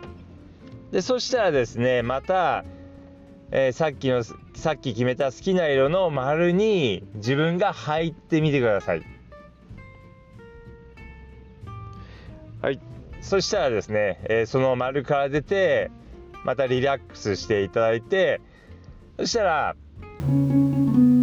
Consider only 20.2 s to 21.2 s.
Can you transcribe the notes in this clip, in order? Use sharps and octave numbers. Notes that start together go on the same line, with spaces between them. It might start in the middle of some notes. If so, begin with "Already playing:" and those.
Already playing: E2 C#3
C#4
C#4
C#4
A3
B3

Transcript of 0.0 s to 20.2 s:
でそしたらですねまた、えー、さっきのさっき決めた好きな色の丸に自分が入ってみてください。はい。そしたらですね、えー、その丸から出てまたリラックスしていただいてそしたら